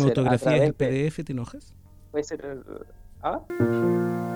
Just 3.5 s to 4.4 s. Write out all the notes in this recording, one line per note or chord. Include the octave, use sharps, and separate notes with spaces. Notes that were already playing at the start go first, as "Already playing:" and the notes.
Already playing: F4
A#2
F3